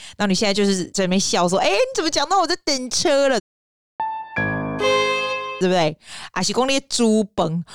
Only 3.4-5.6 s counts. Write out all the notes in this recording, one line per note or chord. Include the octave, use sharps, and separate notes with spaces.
A5
G#1 G#6 D7
G#4 C5 C6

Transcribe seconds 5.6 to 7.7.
对不对？”还是讲你煮饭？